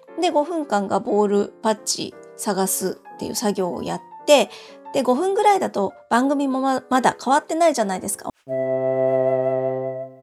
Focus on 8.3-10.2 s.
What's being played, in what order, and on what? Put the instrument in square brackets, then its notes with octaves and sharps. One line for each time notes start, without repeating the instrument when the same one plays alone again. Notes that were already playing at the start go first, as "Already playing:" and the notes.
[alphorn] C3 [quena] E5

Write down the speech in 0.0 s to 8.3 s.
で、5分間がボールパッチ探すっていう作業をやって、で、5分ぐらいだと番組もまだ変わってないじゃないですか。